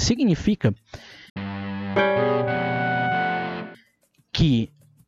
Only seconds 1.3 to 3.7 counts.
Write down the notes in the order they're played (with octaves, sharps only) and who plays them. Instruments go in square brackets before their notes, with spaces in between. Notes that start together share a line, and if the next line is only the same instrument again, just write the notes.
[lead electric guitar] G2
[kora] G3 C#4 G5
[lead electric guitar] B2 [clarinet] G#4
[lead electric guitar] F2 B2 [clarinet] F#5
[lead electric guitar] F3 A3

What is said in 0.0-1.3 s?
Significa